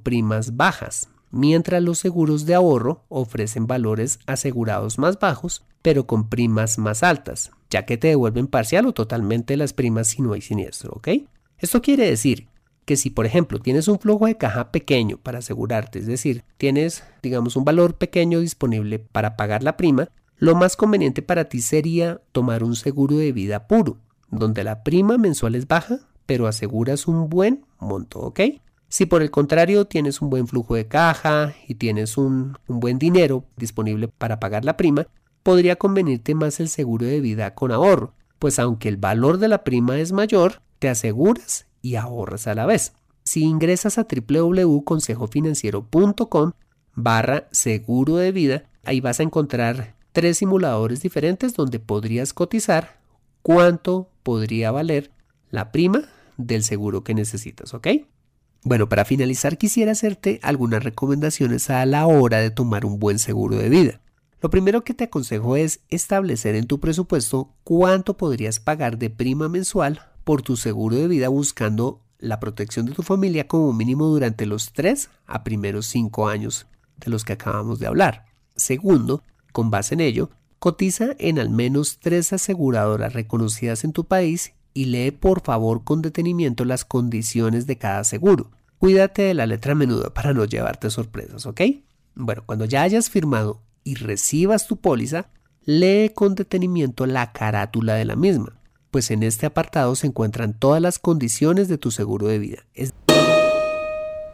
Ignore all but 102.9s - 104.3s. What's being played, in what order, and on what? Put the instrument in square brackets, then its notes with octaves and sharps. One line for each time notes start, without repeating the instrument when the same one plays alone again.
[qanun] D#5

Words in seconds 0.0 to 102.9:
primas bajas, mientras los seguros de ahorro ofrecen valores asegurados más bajos, pero con primas más altas ya que te devuelven parcial o totalmente las primas si no hay siniestro, ¿ok? Esto quiere decir que si por ejemplo tienes un flujo de caja pequeño para asegurarte, es decir, tienes digamos un valor pequeño disponible para pagar la prima, lo más conveniente para ti sería tomar un seguro de vida puro, donde la prima mensual es baja, pero aseguras un buen monto, ¿ok? Si por el contrario tienes un buen flujo de caja y tienes un, un buen dinero disponible para pagar la prima, podría convenirte más el seguro de vida con ahorro, pues aunque el valor de la prima es mayor, te aseguras y ahorras a la vez. Si ingresas a www.consejofinanciero.com barra seguro de vida, ahí vas a encontrar tres simuladores diferentes donde podrías cotizar cuánto podría valer la prima del seguro que necesitas, ¿ok? Bueno, para finalizar quisiera hacerte algunas recomendaciones a la hora de tomar un buen seguro de vida. Lo primero que te aconsejo es establecer en tu presupuesto cuánto podrías pagar de prima mensual por tu seguro de vida buscando la protección de tu familia como mínimo durante los 3 a primeros 5 años de los que acabamos de hablar. Segundo, con base en ello, cotiza en al menos tres aseguradoras reconocidas en tu país y lee por favor con detenimiento las condiciones de cada seguro. Cuídate de la letra menuda para no llevarte sorpresas, ¿ok? Bueno, cuando ya hayas firmado y recibas tu póliza, lee con detenimiento la carátula de la misma, pues en este apartado se encuentran todas las condiciones de tu seguro de vida, es